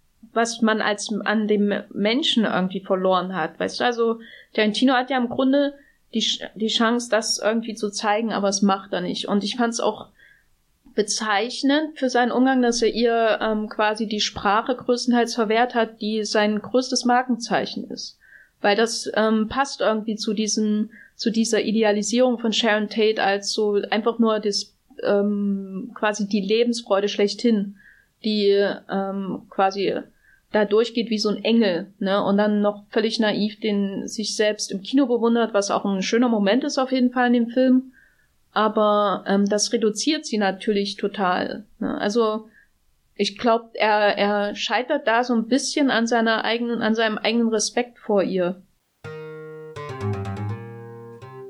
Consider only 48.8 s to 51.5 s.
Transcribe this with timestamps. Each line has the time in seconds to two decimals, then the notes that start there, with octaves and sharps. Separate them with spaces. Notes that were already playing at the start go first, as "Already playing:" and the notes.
49.04 D#3
49.76 D3
49.89 C3
50.01 G#2
50.13 G2
50.25 G2
50.37 G#2
50.49 A#2
51.22 C3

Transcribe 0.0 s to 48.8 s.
was man als an dem Menschen irgendwie verloren hat. Weißt du, also Tarantino hat ja im Grunde die, die Chance, das irgendwie zu zeigen, aber es macht er nicht. Und ich fand es auch bezeichnend für seinen Umgang, dass er ihr ähm, quasi die Sprache größtenteils verwehrt hat, die sein größtes Markenzeichen ist. Weil das ähm, passt irgendwie zu diesem, zu dieser Idealisierung von Sharon Tate als so einfach nur das ähm, quasi die Lebensfreude schlechthin, die ähm, quasi da durchgeht wie so ein Engel, ne, und dann noch völlig naiv den sich selbst im Kino bewundert, was auch ein schöner Moment ist auf jeden Fall in dem Film. Aber ähm, das reduziert sie natürlich total. Ne? Also ich glaube, er, er scheitert da so ein bisschen an seiner eigenen, an seinem eigenen Respekt vor ihr.